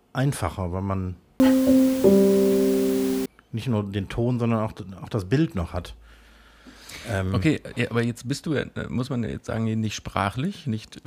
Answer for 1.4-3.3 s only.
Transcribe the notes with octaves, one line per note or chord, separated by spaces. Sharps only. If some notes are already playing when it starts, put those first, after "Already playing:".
Already playing: C4
C4
G3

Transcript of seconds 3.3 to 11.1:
nicht nur den Ton, sondern auch, auch das Bild noch hat. Ähm okay, ja, aber jetzt bist du, äh, muss man jetzt sagen, nicht sprachlich, nicht